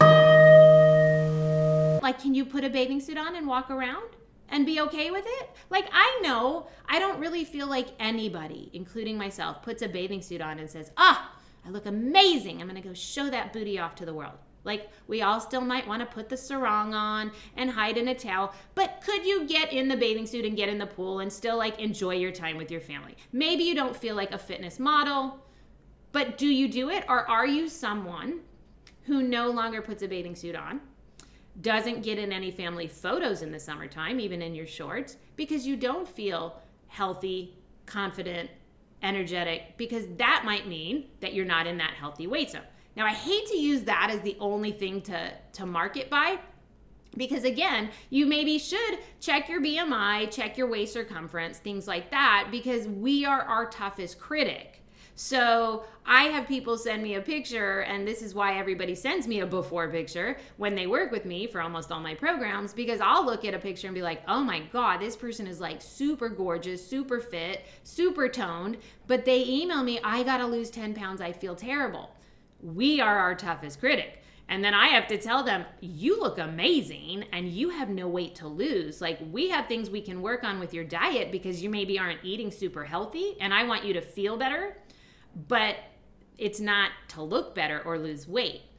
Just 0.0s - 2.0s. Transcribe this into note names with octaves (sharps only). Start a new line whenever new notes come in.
D#3 D#5